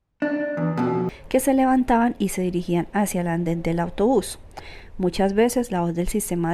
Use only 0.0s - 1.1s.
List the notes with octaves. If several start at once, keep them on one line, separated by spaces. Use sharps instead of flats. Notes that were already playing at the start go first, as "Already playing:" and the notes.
D4
E2
F2 B2